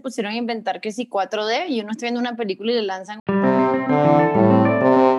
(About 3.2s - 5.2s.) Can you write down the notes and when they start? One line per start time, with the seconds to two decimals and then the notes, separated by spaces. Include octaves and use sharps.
3.29 G3
3.43 C3 C4
3.59 C4
3.74 C4
3.89 D3 C4
4.05 E3
4.19 A4
4.35 A2 G3
4.50 C4
4.65 D5
4.81 C3 C4
4.96 C4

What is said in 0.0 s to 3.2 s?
pusieron a inventar que si 4D y uno está viendo una película y le lanzan